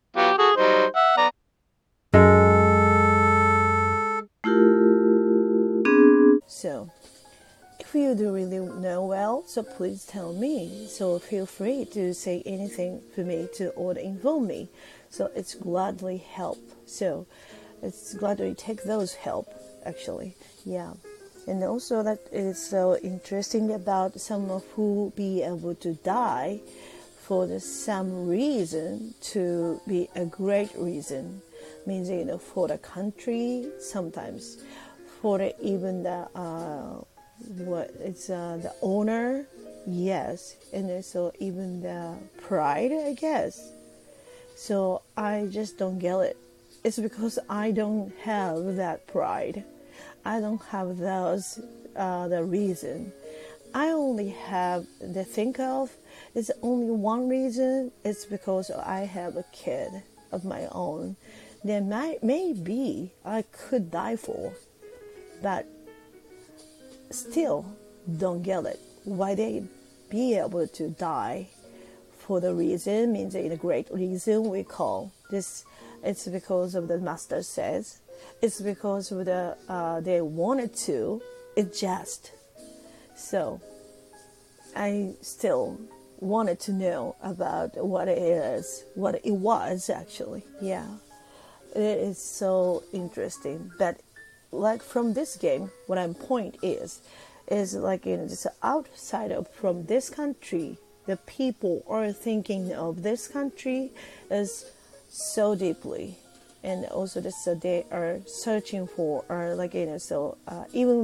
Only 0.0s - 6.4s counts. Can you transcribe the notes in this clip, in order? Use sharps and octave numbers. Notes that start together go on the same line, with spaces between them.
F#3 B3 F4 G4
F#4 G#4 A4
F#3 G3 D#4 C5
E5 F#5
B3 D5 A#5
F#2 G#3 A4
A3 E4 F4 G4 A#4
B3 C4 D4 G#4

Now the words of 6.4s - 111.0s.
So if you do really know well, so please tell me. So feel free to say anything for me to or involve me. So it's gladly help. So it's gladly take those help actually. Yeah. And also that is so interesting about some of who be able to die for the some reason to be a great reason. Means you know for the country sometimes. For the, even the uh, what it's uh, the owner yes. And also even the pride i guess. So i just don't get it. It's because i don't have that pride i don't have those uh, the reason i only have the think of it's only one reason it's because i have a kid of my own there might maybe i could die for but still don't get it. Why they be able to die for the reason means a great reason we call this. It's because of the master says. It's because the uh, they wanted to. It just so. I still wanted to know about what it is, what it was actually. Yeah, it is so interesting. But like from this game, what I'm point is, is like you know just outside of from this country, the people are thinking of this country is so deeply, and also this uh, they are searching for or like you know so uh, even